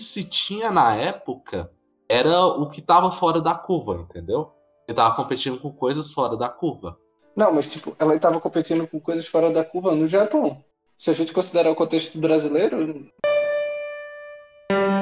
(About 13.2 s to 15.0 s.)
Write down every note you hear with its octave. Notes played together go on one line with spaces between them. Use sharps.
D5
G3